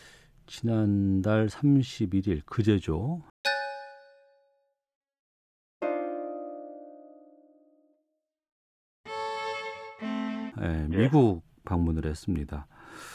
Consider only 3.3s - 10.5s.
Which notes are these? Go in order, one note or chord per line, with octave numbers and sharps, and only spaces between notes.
C#5 G#5 F#6 G6 A6
D4 D#4 F4 C5
A4 C#5
A3 C4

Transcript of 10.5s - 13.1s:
예, 예, 미국 방문을 했습니다.